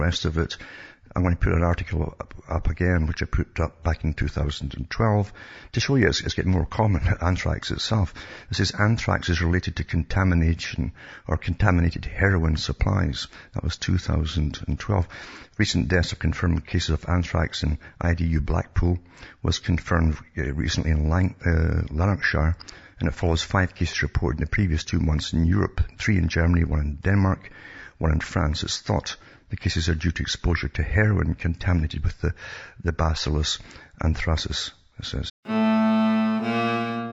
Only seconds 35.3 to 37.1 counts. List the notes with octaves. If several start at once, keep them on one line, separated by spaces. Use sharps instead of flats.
A2 A3
A#2 A#3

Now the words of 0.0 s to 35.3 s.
rest of it, I'm going to put an article up, up, again, which I put up back in 2012, to show you it's, it's getting more common, anthrax itself. This is anthrax is related to contamination or contaminated heroin supplies. That was 2012. Recent deaths of confirmed cases of anthrax in IDU Blackpool was confirmed uh, recently in Lang- uh, Lanarkshire, and it follows five cases reported in the previous two months in Europe, three in Germany, one in Denmark, one in France. It's thought the cases are due to exposure to heroin contaminated with the, the bacillus anthracis, it says